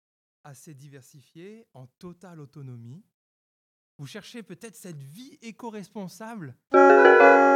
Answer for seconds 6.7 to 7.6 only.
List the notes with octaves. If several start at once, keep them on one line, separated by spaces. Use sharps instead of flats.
C#4 F#4
G#4
B4
F#4 A#4
C#4 C#5 F5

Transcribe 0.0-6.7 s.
assez diversifiée, en totale autonomie? Vous cherchez peut-être cette vie éco-responsable,